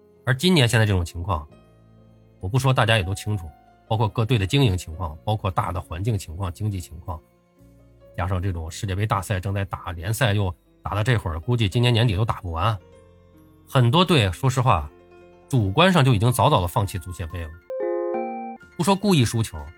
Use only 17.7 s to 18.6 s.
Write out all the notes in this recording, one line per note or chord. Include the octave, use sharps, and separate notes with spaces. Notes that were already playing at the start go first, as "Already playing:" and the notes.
Already playing: C5
F4 G#4
A#3 G5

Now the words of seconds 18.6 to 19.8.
不说故意输球，